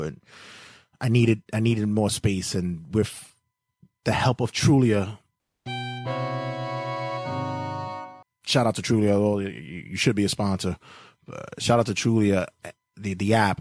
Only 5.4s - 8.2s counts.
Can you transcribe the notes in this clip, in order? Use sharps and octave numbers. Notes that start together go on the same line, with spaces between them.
B2 G5
C3 E4 F#4 C5 C#5 B5
G#2 C3 D#3 D#4 F#6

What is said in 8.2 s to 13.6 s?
shout out to Trulia. You should be a sponsor. Shout out to Trulia, the the app.